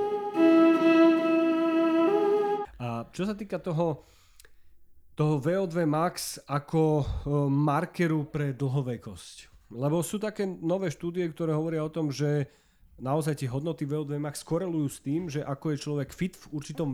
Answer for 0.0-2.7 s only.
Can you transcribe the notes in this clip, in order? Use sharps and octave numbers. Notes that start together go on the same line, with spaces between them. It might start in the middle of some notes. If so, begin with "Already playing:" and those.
Already playing: G#4
E4
E4
E4
G#4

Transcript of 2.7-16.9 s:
A čo sa týka toho, toho VO2 max ako markeru pre dlhovekosť. Lebo sú také nové štúdie, ktoré hovoria o tom, že naozaj tie hodnoty VO2 max korelujú s tým, že ako je človek fit v určitom